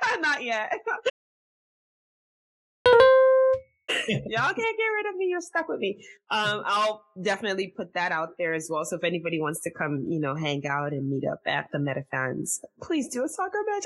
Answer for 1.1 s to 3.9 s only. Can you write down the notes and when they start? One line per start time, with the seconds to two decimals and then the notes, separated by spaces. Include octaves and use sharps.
2.86 B4
2.93 A#4
3.00 C5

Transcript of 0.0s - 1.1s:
not yet.